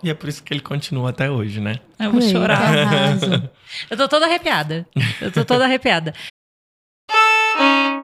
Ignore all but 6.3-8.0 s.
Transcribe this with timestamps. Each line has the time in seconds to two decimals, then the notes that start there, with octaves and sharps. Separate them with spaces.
7.10 A4 E6
7.56 C#4 D#4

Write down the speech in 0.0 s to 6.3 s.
E é por isso que ele continua até hoje, né? Eu vou chorar. Eu tô toda arrepiada. Eu tô toda arrepiada.